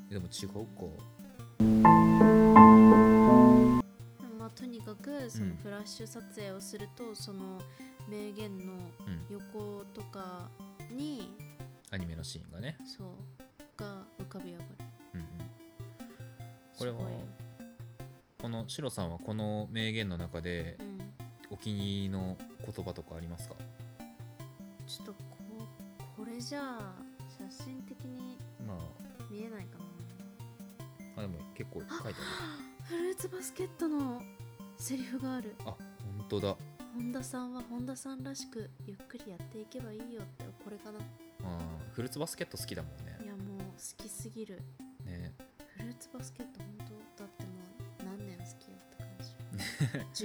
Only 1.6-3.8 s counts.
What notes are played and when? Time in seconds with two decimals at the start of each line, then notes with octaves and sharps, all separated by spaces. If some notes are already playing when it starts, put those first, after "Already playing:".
Already playing: A2
1.84 E3 A5 C6
2.21 A3
2.56 A2 A5 C6
2.92 A3
3.27 B2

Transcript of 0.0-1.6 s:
でも違うか